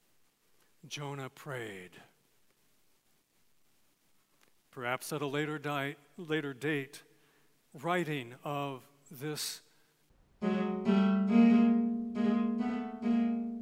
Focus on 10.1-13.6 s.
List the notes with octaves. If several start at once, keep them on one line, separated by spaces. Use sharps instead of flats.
F#3 G#3
G3 A3
G#3 A#3
G#3 A#3
A3 B3
G#3 A#3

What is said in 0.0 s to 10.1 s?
Jonah prayed. Perhaps at a later, di- later date, writing of this